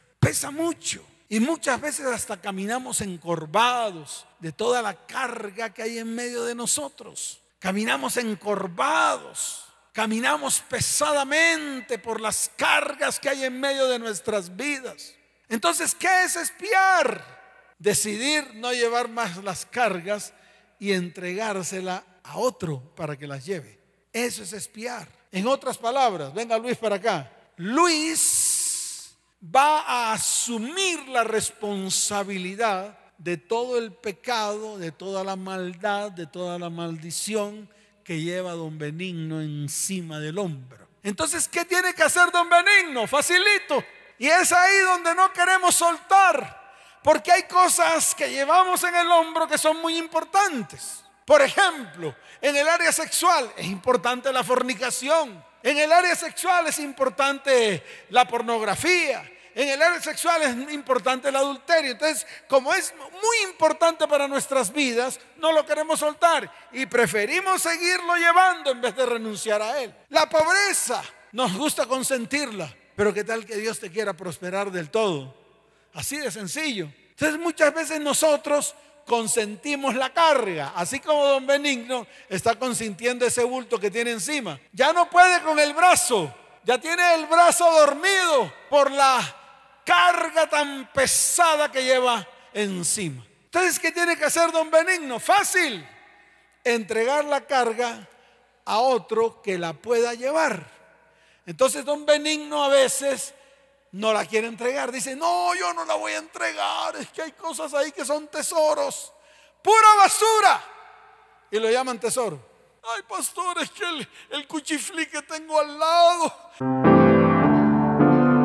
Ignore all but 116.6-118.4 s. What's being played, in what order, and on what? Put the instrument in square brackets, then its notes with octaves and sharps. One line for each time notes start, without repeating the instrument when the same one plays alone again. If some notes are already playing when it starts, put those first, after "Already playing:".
Already playing: [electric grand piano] C3 C4
G2 E3 A3 C4 G4
D2 D3 A3
D3 F3 B3 D4 F4